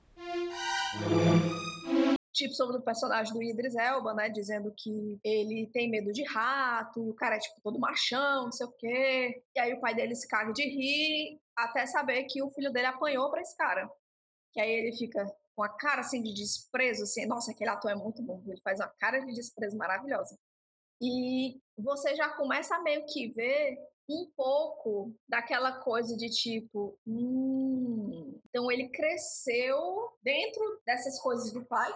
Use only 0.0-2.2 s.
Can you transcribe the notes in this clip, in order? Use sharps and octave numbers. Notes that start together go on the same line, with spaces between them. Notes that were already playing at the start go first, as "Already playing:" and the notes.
F4
G5 A#5 B5 F#6 G6
G#2 E3 F3 D6
D#6
C4 C#4 E4